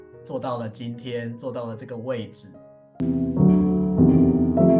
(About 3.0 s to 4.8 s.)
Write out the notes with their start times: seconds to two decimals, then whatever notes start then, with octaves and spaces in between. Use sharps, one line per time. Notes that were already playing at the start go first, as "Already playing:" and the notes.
Already playing: E2 C3 E3
3.37 D2 D3 F#3
3.97 E2 C3 D#3
4.57 C3 F3 A3 E5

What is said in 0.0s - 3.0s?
做到了今天，做到了这个位置，